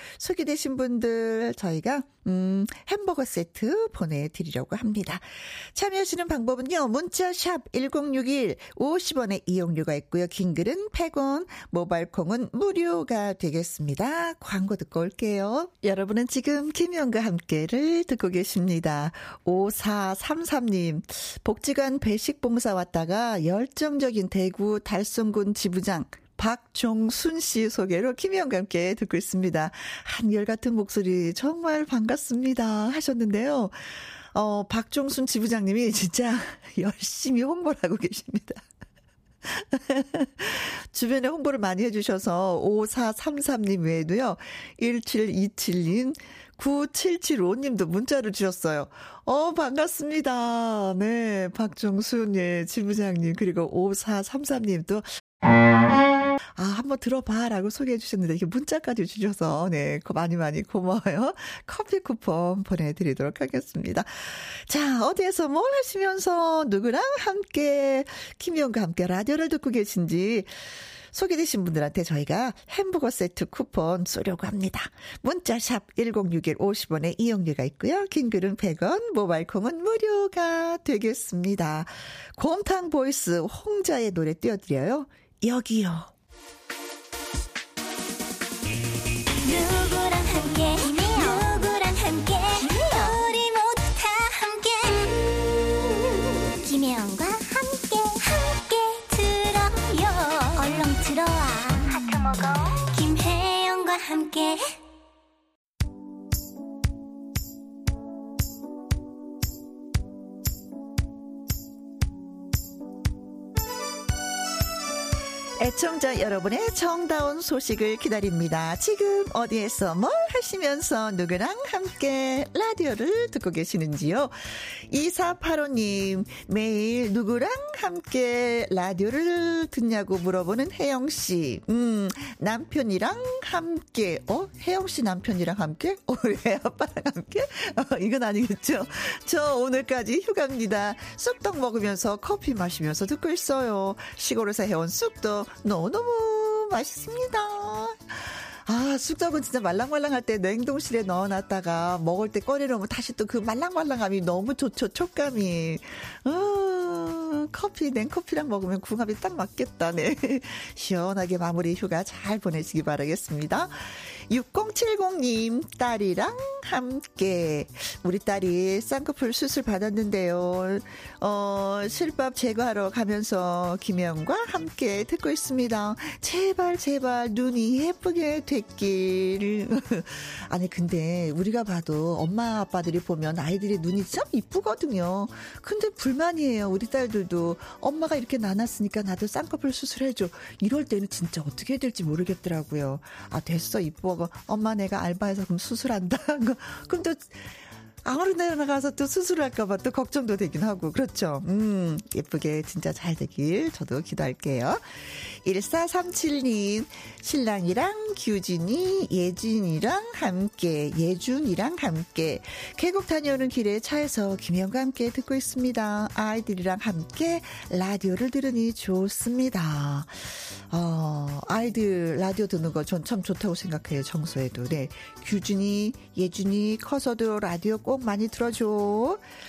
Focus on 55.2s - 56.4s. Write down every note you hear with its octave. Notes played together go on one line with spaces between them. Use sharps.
A#2
C#4